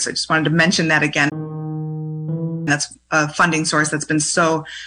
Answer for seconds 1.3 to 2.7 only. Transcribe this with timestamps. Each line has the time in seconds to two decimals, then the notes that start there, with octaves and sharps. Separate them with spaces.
1.32 D#3
2.28 E3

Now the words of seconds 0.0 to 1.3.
So I just wanted to mention that again.